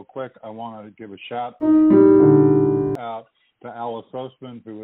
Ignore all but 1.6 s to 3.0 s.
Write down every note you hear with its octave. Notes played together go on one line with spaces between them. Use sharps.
D#4
G3
D3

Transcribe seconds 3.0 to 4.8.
out to Alice Oseman, who